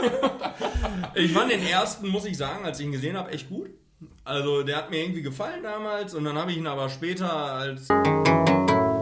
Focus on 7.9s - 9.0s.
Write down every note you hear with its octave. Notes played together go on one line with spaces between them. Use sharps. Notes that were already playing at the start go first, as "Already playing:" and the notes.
Already playing: F#2 G#3
D#3
F#2 E3
F#2 F#3
A2 E4